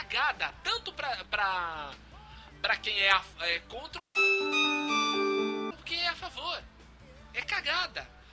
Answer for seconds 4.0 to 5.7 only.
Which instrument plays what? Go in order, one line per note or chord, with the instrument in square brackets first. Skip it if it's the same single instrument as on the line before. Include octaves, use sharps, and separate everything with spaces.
[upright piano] G4 [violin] E6
[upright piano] D4
[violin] D#6
[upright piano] D4
[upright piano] A3 [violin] D6
[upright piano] G4
A3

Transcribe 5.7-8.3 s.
ou quem é a favor. É cagada.